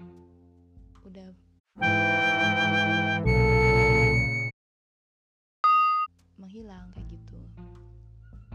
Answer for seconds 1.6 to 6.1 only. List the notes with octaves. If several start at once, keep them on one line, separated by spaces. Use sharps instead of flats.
G#2 E3 G5
B1 A#2 C#3 A4 C#7
D#6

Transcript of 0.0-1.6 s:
udah